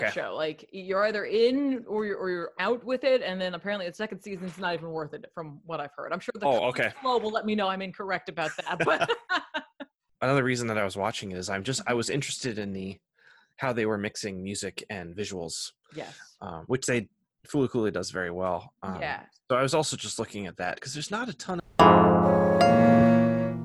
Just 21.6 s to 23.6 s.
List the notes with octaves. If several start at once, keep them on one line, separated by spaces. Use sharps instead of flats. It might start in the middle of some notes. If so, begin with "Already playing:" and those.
F2 G#2 E3 A4
C#5
A#2 E3 A#3 F5